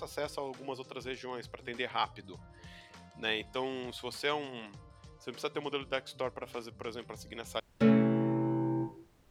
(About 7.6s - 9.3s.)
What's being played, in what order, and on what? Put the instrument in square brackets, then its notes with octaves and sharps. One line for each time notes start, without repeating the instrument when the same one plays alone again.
[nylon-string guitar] C3 E3 A3 C#4